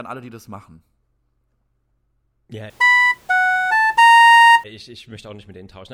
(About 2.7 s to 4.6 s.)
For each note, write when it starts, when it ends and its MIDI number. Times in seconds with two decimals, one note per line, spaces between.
2.81 3.11 83
3.30 3.70 78
3.71 3.90 81
3.98 4.55 82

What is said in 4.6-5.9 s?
ich, ich möchte auch nicht mit denen tauschen.